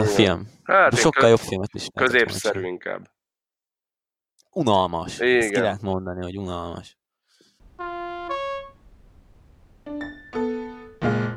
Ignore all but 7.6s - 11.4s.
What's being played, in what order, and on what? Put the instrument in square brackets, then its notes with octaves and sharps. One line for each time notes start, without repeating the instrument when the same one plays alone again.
[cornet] F4
C#5
[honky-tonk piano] D4
A6
B3 A4
F#1 A#2 G#3 F5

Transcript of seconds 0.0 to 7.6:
film. Hát sokkal köz, jobb filmet is. Középszerű inkább. Unalmas. Igen. Ezt ki lehet mondani, hogy unalmas.